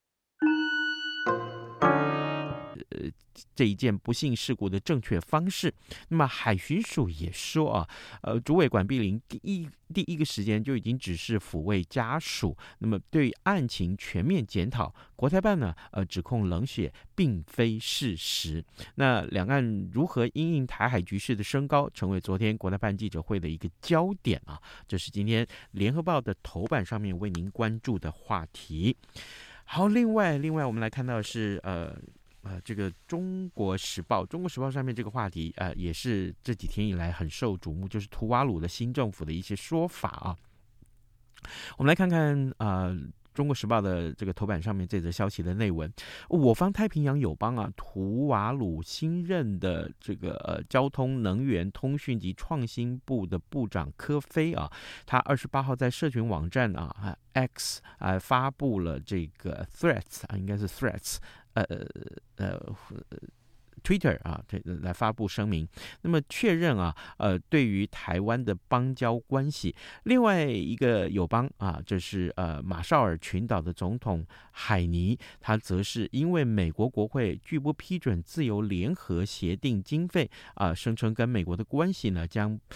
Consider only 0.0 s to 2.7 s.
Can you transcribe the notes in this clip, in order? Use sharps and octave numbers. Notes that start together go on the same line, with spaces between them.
D#4 A#5 F#6
A#2 C5
F2 D3 C#4 D#4 F4 D6